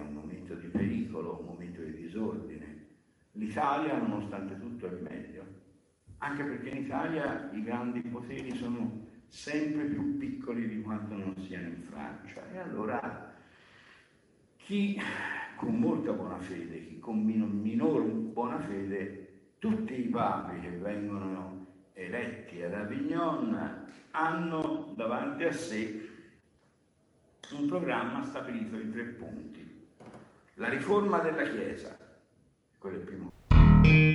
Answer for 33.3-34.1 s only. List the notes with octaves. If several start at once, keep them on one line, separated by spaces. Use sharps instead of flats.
D#1
D#3